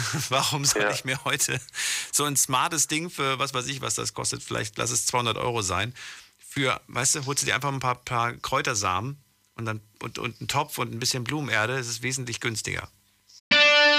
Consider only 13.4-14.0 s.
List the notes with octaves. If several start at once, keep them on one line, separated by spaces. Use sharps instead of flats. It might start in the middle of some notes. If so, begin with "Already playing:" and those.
D4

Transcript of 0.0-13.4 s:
Warum soll ja. ich mir heute so ein smartes Ding für, was weiß ich, was das kostet, vielleicht lass es 200 Euro sein, für, weißt du, holst du dir einfach ein paar, paar Kräutersamen und dann und, und einen Topf und ein bisschen Blumenerde, das ist wesentlich günstiger.